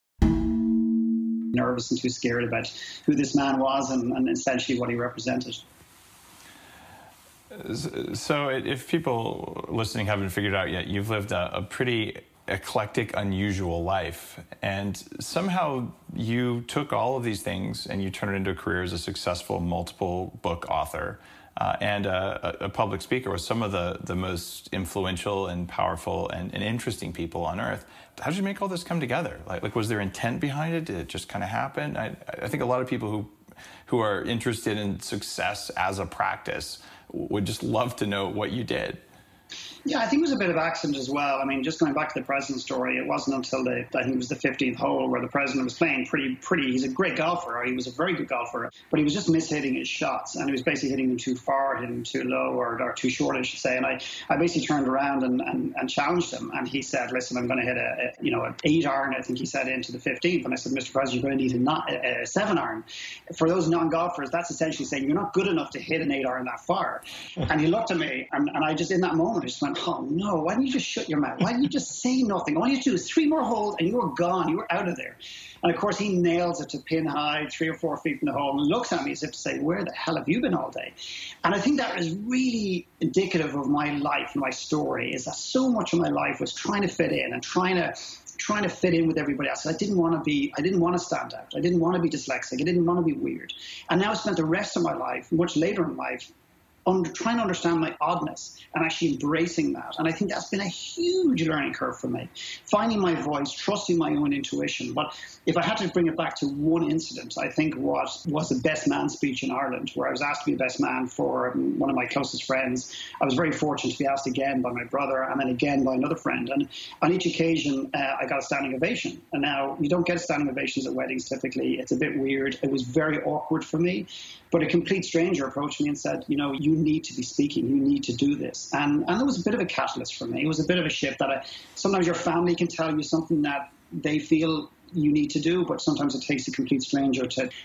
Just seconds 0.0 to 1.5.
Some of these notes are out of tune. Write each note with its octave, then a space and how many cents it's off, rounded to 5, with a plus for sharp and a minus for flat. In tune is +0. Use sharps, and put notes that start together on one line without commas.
A#3 -45 E4 -35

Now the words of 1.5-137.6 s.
nervous and too scared about who this man was and, and essentially what he represented. So, if people listening haven't figured out yet, you've lived a, a, pretty eclectic, unusual life. And somehow you took all of these things and you turned it into a career as a successful multiple book author uh, and a, a, public speaker with some of the, the most influential and powerful and, and, interesting people on earth. How did you make all this come together? Like, like was there intent behind it? Did it just kind of happen? I, I think a lot of people who who are interested in success as a practice would just love to know what you did. Yeah, I think it was a bit of accident as well. I mean, just going back to the president story, it wasn't until the I think it was the 15th hole where the president was playing pretty pretty. He's a great golfer. He was a very good golfer, but he was just mishitting his shots, and he was basically hitting them too far, hitting them too low or, or too short, I should say. And I, I basically turned around and, and, and challenged him, and he said, "Listen, I'm going to hit a, a, you know an eight iron." I think he said into the 15th, and I said, "Mr. President, you're going to need a, not, a, a seven iron." For those non-golfers, that's essentially saying you're not good enough to hit an eight iron that far. and he looked at me, and, and I just in that moment I just went, "Oh no." why don't you just shut your mouth? Why don't you just say nothing? All you do is three more holes and you were gone. You were out of there. And of course, he nails it to pin high, three or four feet from the hole, and looks at me as if to say, Where the hell have you been all day? And I think that is really indicative of my life my story is that so much of my life was trying to fit in and trying to trying to fit in with everybody else. I didn't want to be, I didn't want to stand out. I didn't want to be dyslexic. I didn't want to be weird. And now I spent the rest of my life, much later in life, trying to understand my oddness and actually embracing that. And I think that's been a huge learning curve for me. Finding my voice, trusting my own intuition. But if I had to bring it back to one incident, I think what was the best man speech in Ireland, where I was asked to be best man for one of my closest friends. I was very fortunate to be asked again by my brother and then again by another friend. And on each occasion, uh, I got a standing ovation. And now you don't get standing ovations at weddings typically. It's a bit weird. It was very awkward for me. But a complete stranger approached me and said, you know, you need to be speaking. You need to do this. And, and it was a bit of a catalyst for me. It was a bit of a shift that I, sometimes your family can tell you something that they feel you need to do, but sometimes it takes a complete stranger to